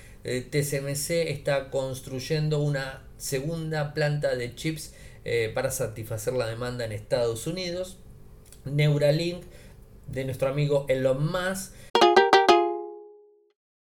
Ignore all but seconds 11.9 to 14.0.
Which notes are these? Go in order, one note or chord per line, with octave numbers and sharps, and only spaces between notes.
A#4
F4 G#4
G4 A#4
G4 A#4
F4 G#4